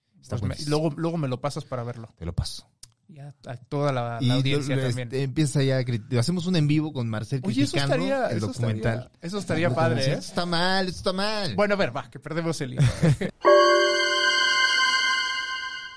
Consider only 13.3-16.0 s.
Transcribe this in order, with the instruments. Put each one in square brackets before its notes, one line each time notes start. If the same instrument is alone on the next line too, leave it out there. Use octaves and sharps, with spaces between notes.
[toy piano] F4 G4 D5 [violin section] C6 F#6 G6